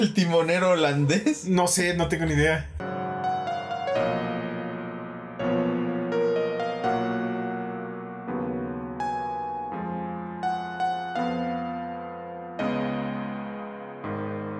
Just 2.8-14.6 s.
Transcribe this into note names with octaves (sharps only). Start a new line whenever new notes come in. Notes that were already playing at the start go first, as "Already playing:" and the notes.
Already playing: G#1 F#2 C#3 F#3 F#5
F#5
F5
F5
C#5
B1 A#2 F3 D#5
B1 A#2 F3 B3 C#5
A#4
D#5
F5
B1 A#2 F#3 A#3 F#5
D#2 C#3 F#3 B3
G#5
F2 F3 G#3
F#5
F#5
F2 F3 B3 F5
C#2 C#3 G#3 B3 D#5
G#1 G#2 D#3